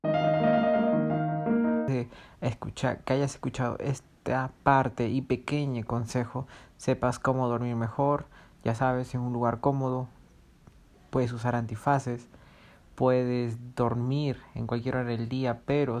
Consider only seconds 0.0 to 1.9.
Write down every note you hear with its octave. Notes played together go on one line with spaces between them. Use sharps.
D#3 D#5
F5
D#3 D#5
F5
A#3 D#5
A#3 F5
D#5
A#3 F5
D#5
D#3
D#3 F5
D#4
A#3
D#4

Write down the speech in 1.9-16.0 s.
de escuchar, que hayas escuchado este parte y pequeño consejo sepas cómo dormir mejor, ya sabes, en un lugar cómodo, puedes usar antifaces, puedes dormir en cualquier hora del día, pero